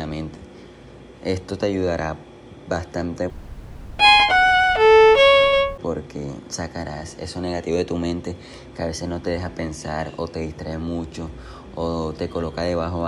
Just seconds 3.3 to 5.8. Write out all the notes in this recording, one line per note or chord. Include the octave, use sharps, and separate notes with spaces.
G#5 C6
F#5
A4
C#5